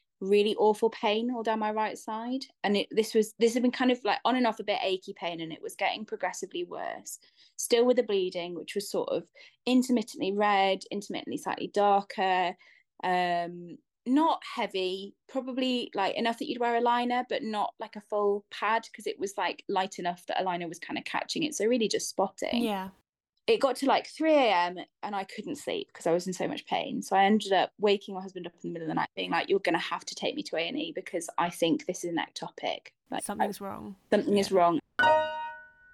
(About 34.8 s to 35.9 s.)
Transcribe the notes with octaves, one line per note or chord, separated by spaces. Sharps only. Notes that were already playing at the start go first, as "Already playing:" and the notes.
D#5 A#5 F#6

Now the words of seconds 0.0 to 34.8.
really awful pain all down my right side and it this was this had been kind of like on and off a bit achy pain and it was getting progressively worse still with the bleeding which was sort of intermittently red intermittently slightly darker um not heavy, probably like enough that you'd wear a liner, but not like a full pad because it was like light enough that a liner was kind of catching it. So really just spotting. Yeah. It got to like 3 a.m. and I couldn't sleep because I was in so much pain. So I ended up waking my husband up in the middle of the night, being like, "You're going to have to take me to A and E because I think this is an ectopic. Like something's wrong. Something yeah. is wrong.